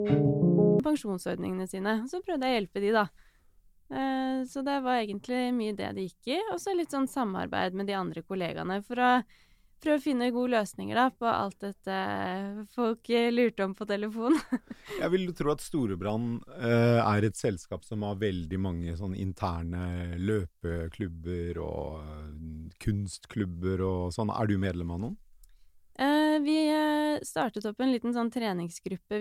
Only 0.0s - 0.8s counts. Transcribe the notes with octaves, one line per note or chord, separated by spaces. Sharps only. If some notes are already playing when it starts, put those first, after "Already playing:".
Already playing: G#3
D3
D3
F3
G#3